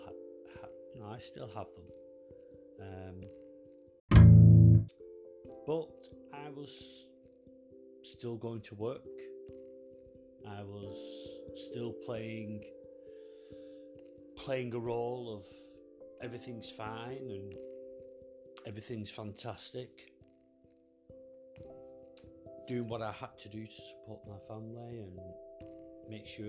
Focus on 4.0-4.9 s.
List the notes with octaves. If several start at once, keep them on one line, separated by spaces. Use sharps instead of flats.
A1 E2